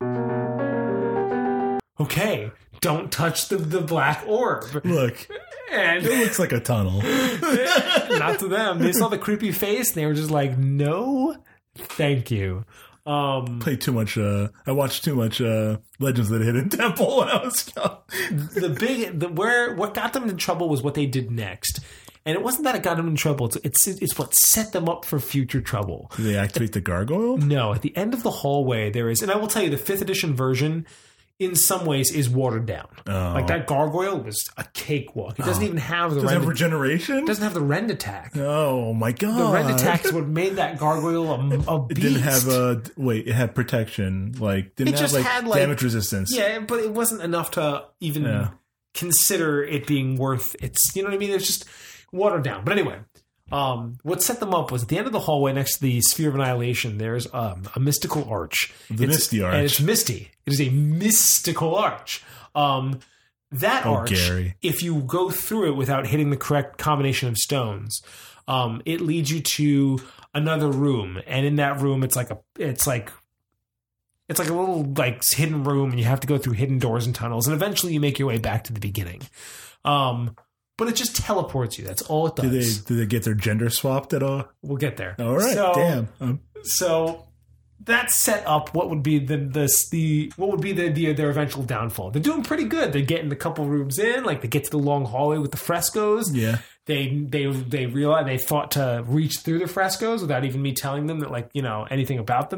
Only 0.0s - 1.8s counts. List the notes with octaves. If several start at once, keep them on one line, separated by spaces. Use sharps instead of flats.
B2
A#3
B2
B2
C#4
A#3
G3
A#3
G4
B3
G4
G4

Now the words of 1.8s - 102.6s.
Okay, don't touch the, the black orb. Look, And it looks like a tunnel. not to them. They saw the creepy face and they were just like, no, thank you. Um, Played too much. Uh, I watched too much uh, Legends of the Hidden Temple when I was young. the big, the, where, what got them in trouble was what they did next. And it wasn't that it got them in trouble. It's, it's, it's what set them up for future trouble. Did they activate the gargoyle? No, at the end of the hallway, there is, and I will tell you, the fifth edition version, in some ways, is watered down. Oh. Like that gargoyle was a cakewalk. It doesn't oh. even have the Does it have rend, regeneration? doesn't have the rend attack. Oh my god! The rend attack is what made that gargoyle a, a It beast. didn't have a uh, wait. It had protection. Like didn't It have just like, had, like- damage resistance. Yeah, but it wasn't enough to even Yeah. consider it being worth its. You know what I mean? It's just watered down. But anyway, um, what set them up was at the end of the hallway next to the Sphere of Annihilation. There's um, a mystical arch. The It's- Misty Arch. and it's misty. It is a mystical arch. Um, that Oh, arch, Gary. if you go through it without hitting the correct combination of stones, um, it leads you to another room, and in that room, it's like a, it's like it's like a little like hidden room and you have to go through hidden doors and tunnels and eventually you make your way back to the beginning um but it just teleports you that's all it Did they does did they get their gender swapped at all? we'll get there All right. so, Damn. Um, so that set up what would be the the, the what would be the, the their eventual downfall they're doing pretty good they're getting a couple rooms in like they get to the long hallway with the frescoes yeah. They they they realized they thought to reach through the frescoes without even me telling them that like you know anything about them.